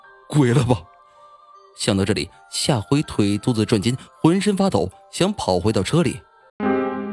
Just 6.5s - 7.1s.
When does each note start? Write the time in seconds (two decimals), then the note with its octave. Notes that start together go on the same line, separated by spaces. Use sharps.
6.60 G#3
6.63 C4
6.66 G4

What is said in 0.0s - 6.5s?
鬼了吧？想到这里，夏辉腿肚子转筋，浑身发抖，想跑回到车里，